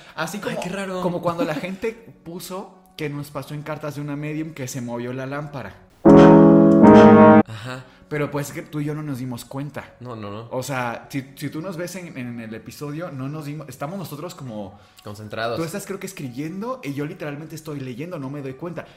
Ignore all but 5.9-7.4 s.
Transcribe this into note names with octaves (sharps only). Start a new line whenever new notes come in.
E3 F#3 G#3 C#4
A2 D#3 G#3 D#4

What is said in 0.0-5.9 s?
Así como, Ay, qué raro. como cuando la gente puso que nos pasó en cartas de una medium que se movió la lámpara.